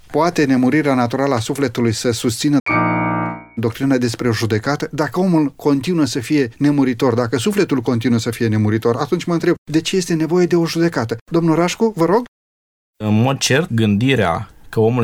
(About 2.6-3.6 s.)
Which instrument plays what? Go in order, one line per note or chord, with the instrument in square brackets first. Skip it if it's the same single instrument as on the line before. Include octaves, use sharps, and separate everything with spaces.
[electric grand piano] A#1 D#4 D6 C#7 D7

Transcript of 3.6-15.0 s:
doctrina despre o judecată? Dacă omul continuă să fie nemuritor, dacă sufletul continuă să fie nemuritor, atunci mă întreb, de ce este nevoie de o judecată? Domnul Rașcu, vă rog? În mod cert, gândirea că omul